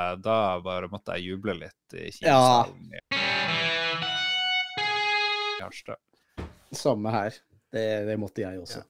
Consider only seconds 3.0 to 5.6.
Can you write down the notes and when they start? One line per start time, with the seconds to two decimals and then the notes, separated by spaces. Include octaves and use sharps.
3.12 G3 C#4
3.48 E3
4.03 F#5
4.78 G#4